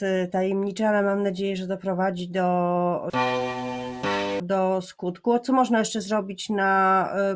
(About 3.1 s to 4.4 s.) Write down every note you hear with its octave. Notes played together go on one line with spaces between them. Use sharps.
B2
G2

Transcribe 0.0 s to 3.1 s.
e, tajemnicze, ale mam nadzieję, że doprowadzi do,